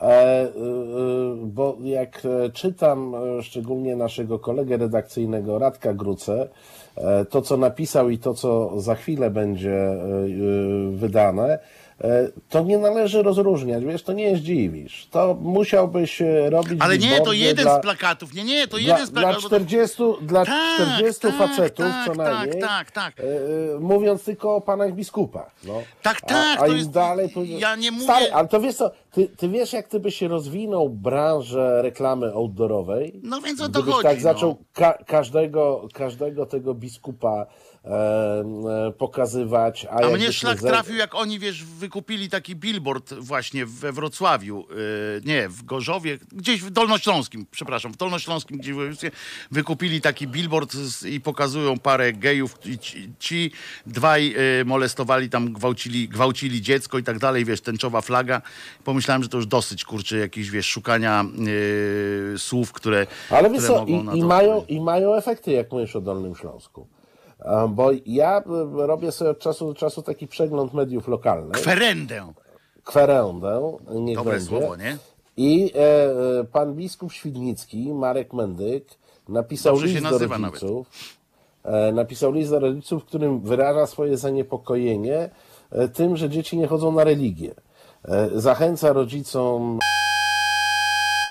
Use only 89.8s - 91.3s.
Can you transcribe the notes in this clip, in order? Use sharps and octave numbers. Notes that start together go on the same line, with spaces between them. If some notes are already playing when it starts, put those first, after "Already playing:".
G#5 G6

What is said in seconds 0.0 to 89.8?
e, bo jak e, czytam e, szczególnie naszego kolegę redakcyjnego Radka Gruce, to co napisał i to co za chwilę będzie wydane, to nie należy rozróżniać, wiesz, to nie jest dziwisz. To musiałbyś e, robić Ale nie, to jeden dla, z plakatów. Nie, nie, to dla, jeden z dla plakatów. bo to- 40, dla Tak, 40 tak, facetów tak, co najmniej. tak, tak, tak. E, e, mówiąc tylko o panach biskupach. No. Tak, tak, A, a to im jest- dalej. To... ja nie mówię- Stary, ale to wiesz co, ty, ty wiesz, jak ty byś rozwinął branżę reklamy outdoorowej? No więc o to chodzi, tak no. zaczął ka- każdego, każdego tego biskupa e, e, pokazywać. A, A mnie szlak ze- trafił, jak oni, wiesz, wykupili taki billboard właśnie we Wrocławiu, yy, nie, w Gorzowie, gdzieś w Dolnośląskim, przepraszam, w Dolnośląskim gdzieś w wykupili taki billboard z, i pokazują parę gejów i ci, ci dwaj yy, molestowali tam, gwałcili, gwałcili dziecko i tak dalej, wiesz, tęczowa flaga. Pomyślałem, że to już dosyć, kurczę, jakichś, wiesz, szukania yy, słów, które, Ale które co, mogą na i, i, to... mają, i mają efekty, jak mówisz o Dolnym Śląsku. Bo ja e, robię sobie od czasu do czasu taki przegląd mediów lokalnych. Kwerendę. kwerendę, niech Dobre będzie. słowo, nie? I e, e, pan biskup Świdnicki, Marek Mendyk, napisał Dobrze list do rodziców. E, napisał list do rodziców, w którym wyraża swoje zaniepokojenie tym, że dzieci nie chodzą na religię. E, Zachęca rodzicom,